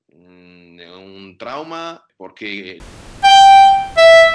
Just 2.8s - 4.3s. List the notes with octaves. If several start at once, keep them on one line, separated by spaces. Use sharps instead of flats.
G5
E5